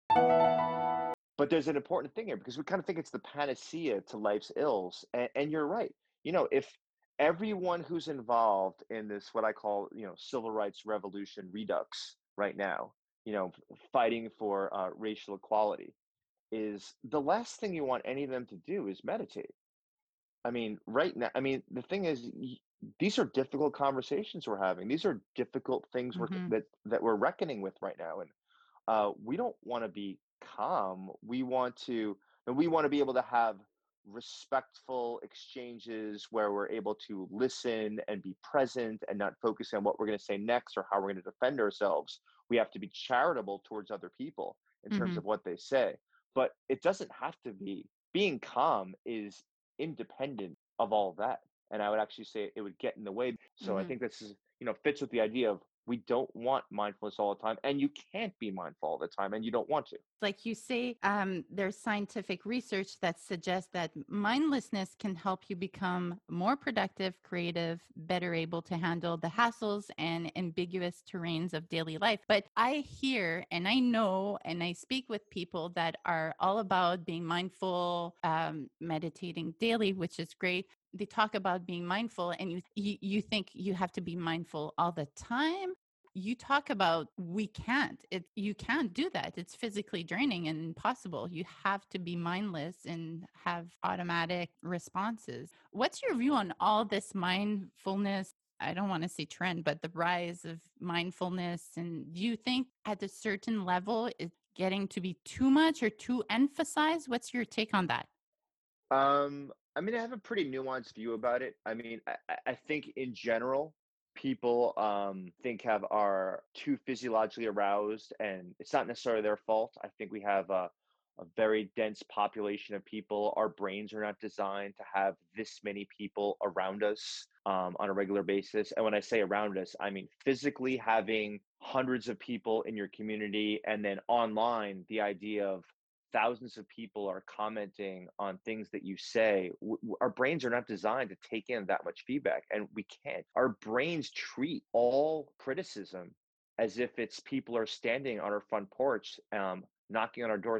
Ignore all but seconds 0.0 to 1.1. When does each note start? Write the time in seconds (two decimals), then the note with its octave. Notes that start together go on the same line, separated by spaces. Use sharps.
0.10 A5
0.15 E3 B3 F#5
0.30 E5
0.40 A5
0.44 F#5
0.58 B5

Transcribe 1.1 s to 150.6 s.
But there's an important thing here because we kind of think it's the panacea to life's ills. And, and you're right. You know, if everyone who's involved in this, what I call, you know, civil rights revolution redux right now, you know, fighting for uh, racial equality, is the last thing you want any of them to do is meditate. I mean, right now, I mean, the thing is, these are difficult conversations we're having. These are difficult things mm-hmm. we're, that that we're reckoning with right now, and uh, we don't want to be calm. We want to, and we want to be able to have respectful exchanges where we're able to listen and be present and not focus on what we're going to say next or how we're going to defend ourselves. We have to be charitable towards other people in terms Mm-hmm. of what they say. But it doesn't have to be. Being calm is independent of all that. And I would actually say it would get in the way. So I Mhm. think this is, you know, fits with the idea of we don't want mindfulness all the time and you can't be mindful all the time and you don't want to. like you say, um, there's scientific research that suggests that mindlessness can help you become more productive, creative, better able to handle the hassles and ambiguous terrains of daily life. But I hear and I know and I speak with people that are all about being mindful, um, meditating daily, which is great. They talk about being mindful, and you, you you think you have to be mindful all the time. You talk about we can't. It you can't do that. It's physically draining and impossible. You have to be mindless and have automatic responses. What's your view on all this mindfulness? I don't want to say trend but the rise of mindfulness and do you think at a certain level it's getting to be too much or too emphasized? What's your take on that? Um, I mean, I have a pretty nuanced view about it. I mean, I, I- think in general, people um, think have are too physiologically aroused, and it's not necessarily their fault. I think we have a, a very dense population of people. Our brains are not designed to have this many people around us um, on a regular basis. And when I say around us, I mean physically having hundreds of people in your community, and then online, the idea of thousands of people are commenting on things that you say w- our brains are not designed to take in that much feedback and we can't. Our brains treat all criticism as if it's people are standing on our front porch um, knocking on our door